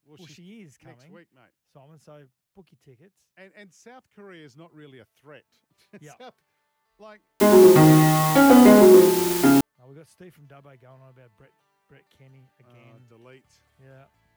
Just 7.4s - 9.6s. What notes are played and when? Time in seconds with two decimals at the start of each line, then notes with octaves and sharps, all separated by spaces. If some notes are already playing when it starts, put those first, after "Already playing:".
7.41 G#3
7.52 F#3
7.63 F3
7.76 D#3
8.35 C#4
8.50 B3
8.65 G#3
8.80 F#3
8.94 F3
9.43 C#3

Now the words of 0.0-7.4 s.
Well, Well, she is coming next week, mate. Simon. So book your tickets. And and South Korea is not really a threat. Yeah. South- like